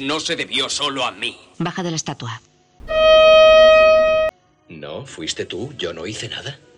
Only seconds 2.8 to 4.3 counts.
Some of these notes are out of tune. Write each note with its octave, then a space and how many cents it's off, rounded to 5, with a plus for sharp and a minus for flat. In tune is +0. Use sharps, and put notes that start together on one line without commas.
D#5 +25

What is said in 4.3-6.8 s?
No, fuiste tú. Yo no hice nada.